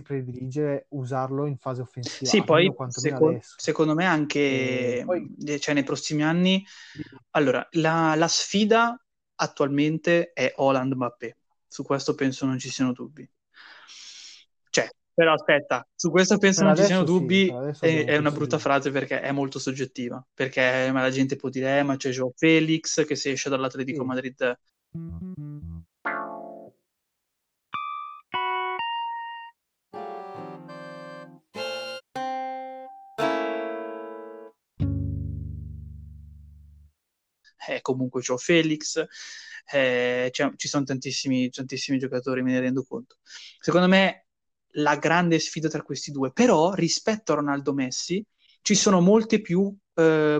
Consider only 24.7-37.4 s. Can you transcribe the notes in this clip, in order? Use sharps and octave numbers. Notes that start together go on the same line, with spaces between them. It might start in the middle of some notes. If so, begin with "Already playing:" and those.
E3
E2
F#3
D3
E2
F3 A3 C#4 D4 F4
D6 D#6
F#4 B5
A#5
F#3 G3 A3 F4 G4 G#4
D#3 F3 C4
C5 D5 G6
A#2 A3 A4 C5 G#5 F6
C4
A3 A#3 C#4 E4
D2 G2 A3 C#4